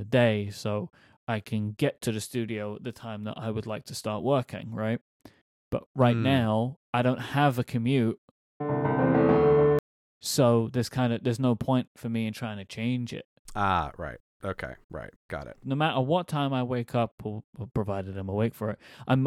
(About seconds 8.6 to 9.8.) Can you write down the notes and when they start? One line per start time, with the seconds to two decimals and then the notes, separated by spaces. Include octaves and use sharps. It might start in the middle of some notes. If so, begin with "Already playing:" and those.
Already playing: D3
8.69 C2
8.85 C2
8.98 E2 C4
9.14 E2 A3
9.29 D2 A3
9.43 D3
9.59 D3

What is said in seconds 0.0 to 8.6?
day so I can get to the studio at the time that I would like to start working, right? But right Mm. now, I don't have a commute,